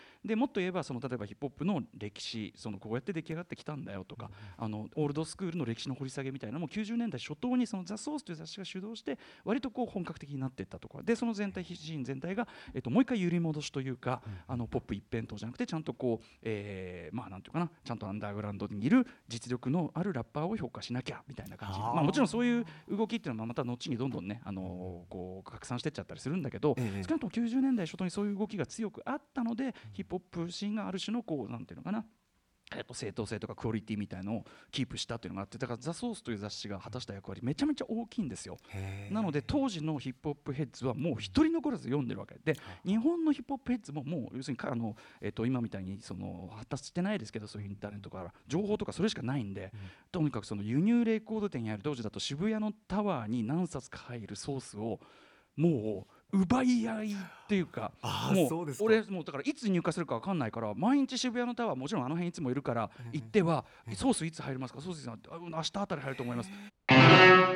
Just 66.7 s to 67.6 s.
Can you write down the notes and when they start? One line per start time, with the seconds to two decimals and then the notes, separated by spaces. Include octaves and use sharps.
66.91 C3
67.00 E3
67.09 F#3